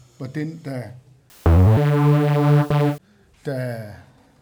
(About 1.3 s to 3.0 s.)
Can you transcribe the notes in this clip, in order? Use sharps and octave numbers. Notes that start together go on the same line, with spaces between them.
E2
F#2
A2
D3
D3